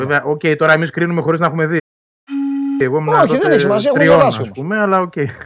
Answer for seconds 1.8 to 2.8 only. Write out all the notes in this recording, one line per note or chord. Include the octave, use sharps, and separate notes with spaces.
C#4